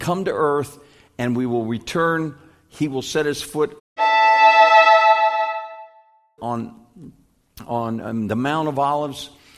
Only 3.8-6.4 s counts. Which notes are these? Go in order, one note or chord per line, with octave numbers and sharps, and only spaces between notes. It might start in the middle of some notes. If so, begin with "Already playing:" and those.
E5 A5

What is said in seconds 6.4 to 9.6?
on, on um, the Mount of Olives,